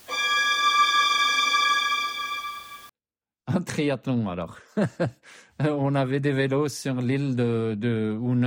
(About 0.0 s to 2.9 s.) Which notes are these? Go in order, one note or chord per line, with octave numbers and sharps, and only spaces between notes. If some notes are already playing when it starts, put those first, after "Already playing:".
D6 G#6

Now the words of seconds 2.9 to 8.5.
un triathlon. Alors on avait des vélos sur l'île de, de